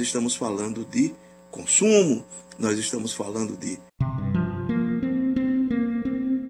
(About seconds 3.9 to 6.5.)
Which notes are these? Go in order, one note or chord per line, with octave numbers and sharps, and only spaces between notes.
C3
G2
F3
A#3
C4
C4
A#3
C4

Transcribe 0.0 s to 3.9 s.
estamos falando de consumo, nós estamos falando de